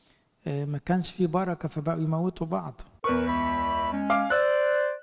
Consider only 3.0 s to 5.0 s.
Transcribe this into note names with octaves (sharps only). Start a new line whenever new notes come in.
E2 A#4 B4 C#6
C#2 E5 B5
G#3 C#4
F5 D6
C5 D5 E6 F#6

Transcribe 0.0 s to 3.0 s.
ما كانش في بركة فبقوا يموتوا بعض